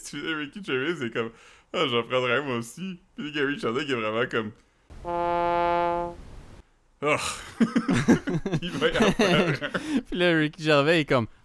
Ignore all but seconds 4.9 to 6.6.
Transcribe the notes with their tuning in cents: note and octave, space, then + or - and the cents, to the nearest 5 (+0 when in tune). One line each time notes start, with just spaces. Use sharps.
F3 -20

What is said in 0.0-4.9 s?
Là, Ricky Gervais, c'est comme, ah, j'en prendrais un, moi aussi. Puis Gary Shandling est vraiment comme,